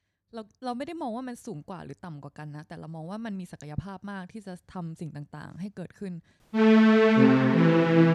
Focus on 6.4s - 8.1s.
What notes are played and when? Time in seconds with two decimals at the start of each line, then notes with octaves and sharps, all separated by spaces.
6.52 A3
7.15 C3
7.52 E3